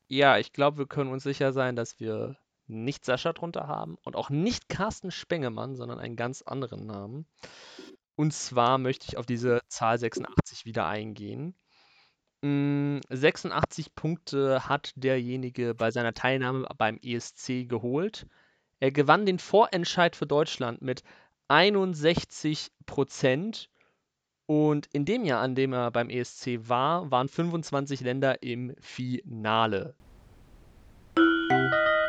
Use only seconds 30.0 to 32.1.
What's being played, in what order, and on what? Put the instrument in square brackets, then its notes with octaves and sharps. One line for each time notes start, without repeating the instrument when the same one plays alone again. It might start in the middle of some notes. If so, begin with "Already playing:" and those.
[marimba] E4 [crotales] F6 F#6 F#7
[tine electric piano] C3 [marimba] F#5 [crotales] B6
[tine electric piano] D#5
D#5